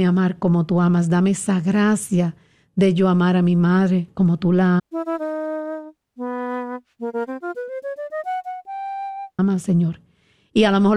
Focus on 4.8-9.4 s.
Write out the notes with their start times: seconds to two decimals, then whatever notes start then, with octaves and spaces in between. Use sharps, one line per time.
4.92 E4
5.06 E4
5.19 D#4
6.17 B3
7.00 A#3
7.13 A#3
7.27 C4
7.42 F4
7.56 B4
7.69 C5
7.83 C#5
7.97 D5
8.11 D#5
8.25 F#5
8.45 F#5
8.66 G5